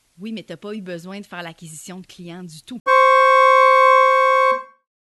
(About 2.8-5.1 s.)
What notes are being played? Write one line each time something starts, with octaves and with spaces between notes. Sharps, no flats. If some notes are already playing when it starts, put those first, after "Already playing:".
C5 C#6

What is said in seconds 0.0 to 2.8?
oui, mais tu n'as pas eu besoin de faire l'acquisition de clients du tout.